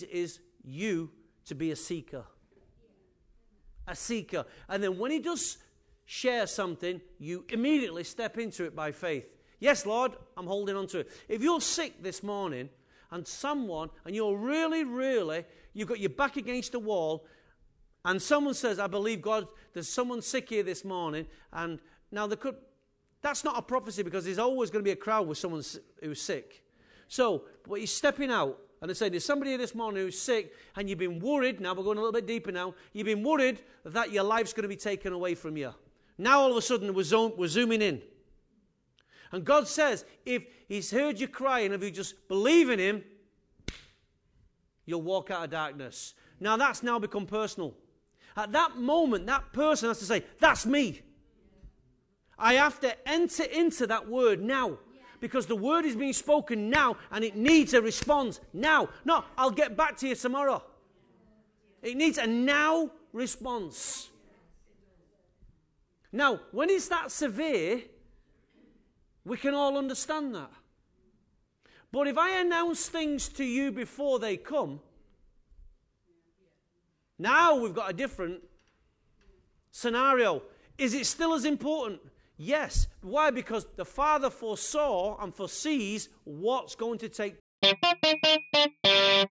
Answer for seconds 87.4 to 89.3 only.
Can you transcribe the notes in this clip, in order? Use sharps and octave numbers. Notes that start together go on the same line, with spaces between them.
G3
F4
D#4
D#4
D4
G3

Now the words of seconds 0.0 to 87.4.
is you to be a seeker. A seeker. And then when he does share something, you immediately step into it by faith. Yes, Lord, I'm holding on to it. If you're sick this morning and someone, and you're really, really, you've got your back against the wall, and someone says, I believe God, there's someone sick here this morning. And now there could, that's not a prophecy because there's always going to be a crowd with someone who's sick. So, but he's stepping out and they're saying, There's somebody here this morning who's sick, and you've been worried. Now we're going a little bit deeper now. You've been worried that your life's going to be taken away from you. Now all of a sudden we're, zo- we're zooming in. And God says, If He's heard you crying, if you just believe in Him, you'll walk out of darkness. Now that's now become personal. At that moment, that person has to say, That's me. I have to enter into that word now because the word is being spoken now and it needs a response now. No, I'll get back to you tomorrow. It needs a now response. Now, when it's that severe, we can all understand that. But if I announce things to you before they come, now we've got a different scenario. Is it still as important? Yes. Why? Because the Father foresaw and foresees what's going to take